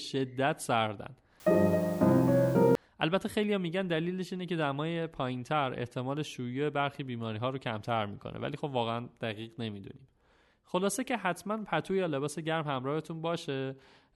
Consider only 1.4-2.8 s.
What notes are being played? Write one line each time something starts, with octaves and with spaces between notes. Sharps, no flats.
G2 F3 D#5
D#5
C2 C3 F3 D#5
C#5
C3 F3 A#4